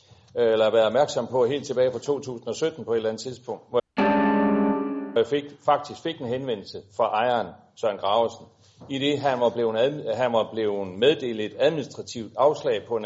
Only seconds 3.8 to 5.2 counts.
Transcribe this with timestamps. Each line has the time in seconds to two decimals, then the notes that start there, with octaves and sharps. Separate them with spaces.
3.98 G3 G#3 C#4 D4